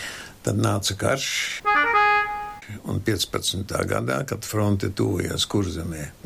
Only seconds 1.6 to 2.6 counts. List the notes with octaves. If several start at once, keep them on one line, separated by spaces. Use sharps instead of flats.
G#4
D4
A#4
G#4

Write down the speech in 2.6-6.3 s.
un 15. gadā, kad fronte tuvojās kurzemē,